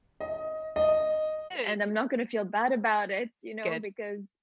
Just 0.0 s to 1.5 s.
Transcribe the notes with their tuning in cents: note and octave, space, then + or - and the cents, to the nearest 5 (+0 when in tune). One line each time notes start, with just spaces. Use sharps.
D#5 +15
D#5 -5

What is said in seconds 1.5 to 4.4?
and I'm not going to feel bad about it, you know, Good. because